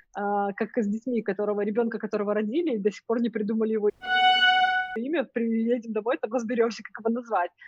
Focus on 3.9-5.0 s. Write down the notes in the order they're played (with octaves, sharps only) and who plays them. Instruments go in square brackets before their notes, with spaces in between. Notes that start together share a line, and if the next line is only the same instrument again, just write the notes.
[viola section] F#5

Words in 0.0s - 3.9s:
а, как с детьми, которого ребенка, которого родили, и до сих пор не придумали его